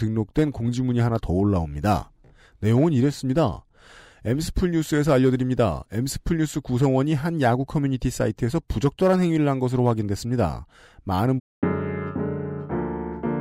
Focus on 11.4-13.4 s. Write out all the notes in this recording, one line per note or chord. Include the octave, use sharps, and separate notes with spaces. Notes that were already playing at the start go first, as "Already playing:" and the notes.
F#2 D3 G#3
F#2 D3 G#3
D2 D3 F3 A#3
D3 F3 A#3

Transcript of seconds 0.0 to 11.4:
등록된 공지문이 하나 더 올라옵니다. 내용은 이랬습니다. 엠스플 뉴스에서 알려드립니다. 엠스플 뉴스 구성원이 한 야구 커뮤니티 사이트에서 부적절한 행위를 한 것으로 확인됐습니다. 많은